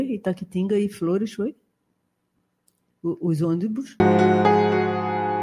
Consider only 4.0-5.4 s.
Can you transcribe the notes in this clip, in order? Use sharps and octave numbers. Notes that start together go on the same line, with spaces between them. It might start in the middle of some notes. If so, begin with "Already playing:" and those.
Already playing: G#2 F3 G#3 F#4
F#4
G#4
F#4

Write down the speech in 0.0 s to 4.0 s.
Itaquitinga e Flores, foi? O- os ônibus?